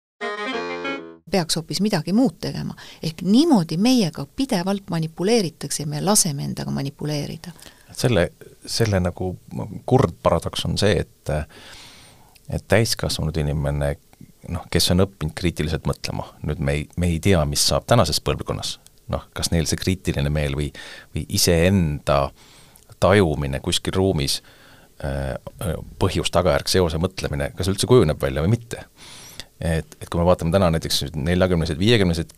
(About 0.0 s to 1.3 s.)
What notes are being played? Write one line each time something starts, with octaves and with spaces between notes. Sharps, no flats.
G#3 A#3
G#3
C4
F2 A#3
C4
E2 C#4